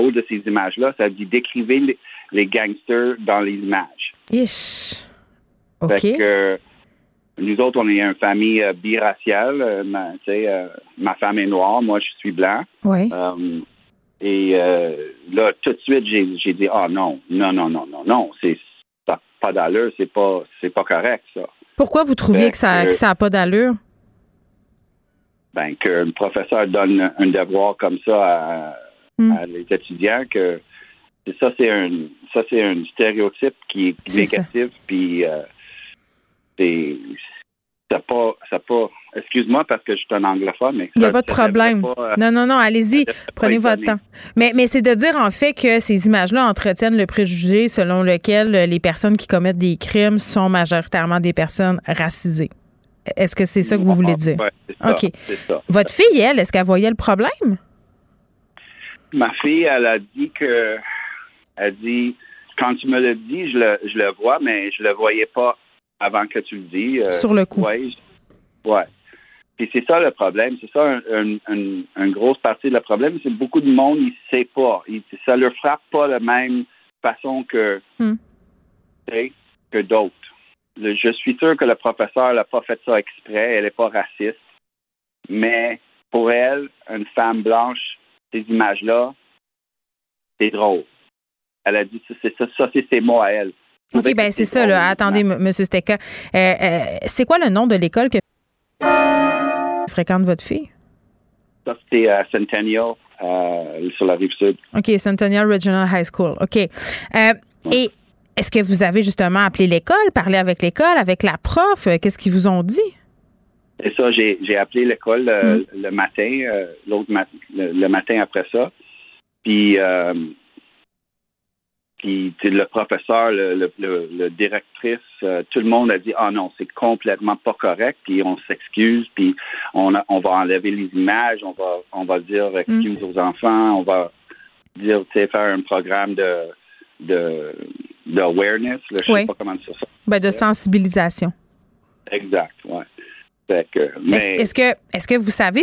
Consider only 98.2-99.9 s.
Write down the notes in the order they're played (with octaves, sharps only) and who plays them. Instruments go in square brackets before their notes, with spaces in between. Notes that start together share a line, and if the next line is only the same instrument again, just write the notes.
[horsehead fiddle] C#4 D#5 [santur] D4 F4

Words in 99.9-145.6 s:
fréquente votre fille? Ça, c'était à Centennial, euh, sur la rive sud. OK, Centennial Regional High School. OK. Euh, et est-ce que vous avez justement appelé l'école, parlé avec l'école, avec la prof? Euh, Qu'est-ce qu'ils vous ont dit? Et ça, j'ai, appelé l'école euh, le matin, euh, l'autre mat- le, le matin après ça. Puis, euh, puis le professeur, le, le, le- le directrice, euh, tout le monde a dit ah non, c'est complètement pas correct. Puis on s'excuse, puis on, a- on va enlever les images, on va on va dire excuse aux enfants, on va dire tu sais faire un programme de de d'awareness, je Oui. sais pas comment dire ça. Ben, de sensibilisation. Exact, ouais. Fait que, mais Est-ce est-ce que, est que vous savez